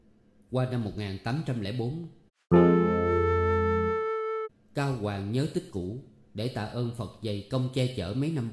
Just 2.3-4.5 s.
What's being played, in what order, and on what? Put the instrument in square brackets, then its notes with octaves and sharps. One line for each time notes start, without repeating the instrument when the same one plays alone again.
[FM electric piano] F2 F3 G#3 [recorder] A4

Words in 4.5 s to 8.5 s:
Cao Hoàng nhớ tích cũ Để tạ ơn Phật dày công che chở mấy năm